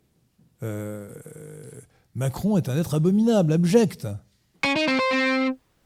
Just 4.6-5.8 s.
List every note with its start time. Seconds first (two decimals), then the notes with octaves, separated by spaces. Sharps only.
4.64 C#4
4.76 D#4
4.88 C4
4.99 C5
5.11 C4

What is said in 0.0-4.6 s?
Euh, Macron est un être abominable, abject. Il ne